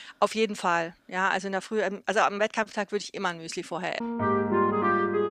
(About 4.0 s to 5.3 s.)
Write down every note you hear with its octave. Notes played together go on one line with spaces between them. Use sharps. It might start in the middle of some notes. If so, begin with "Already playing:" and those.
Already playing: A#3
G#2 G4
G3 F4
G#4
F4 G4
G#4